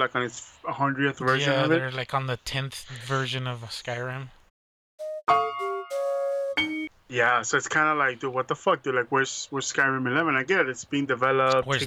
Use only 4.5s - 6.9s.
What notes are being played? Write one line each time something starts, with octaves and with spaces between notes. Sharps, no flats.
D#5
A4 F5 C#6 D#6
G4
C#5
D#4 C#7 G7